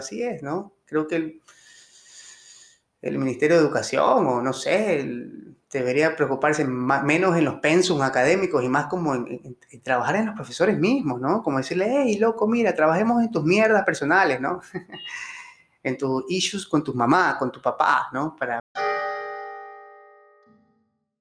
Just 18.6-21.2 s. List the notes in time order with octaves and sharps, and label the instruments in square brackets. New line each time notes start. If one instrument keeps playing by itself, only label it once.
[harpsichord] G4 G#4 A#4 D5 F#5 G5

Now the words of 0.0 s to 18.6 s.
así es, ¿no? Creo que el, el Ministerio de Educación o no sé, debería preocuparse menos en los pensums académicos y más como en, trabajar en los profesores mismos, ¿no? Como decirle, hey, loco, mira, trabajemos en tus mierdas personales, ¿no? en tus issues con tu mamá, con tu papá, ¿no? Para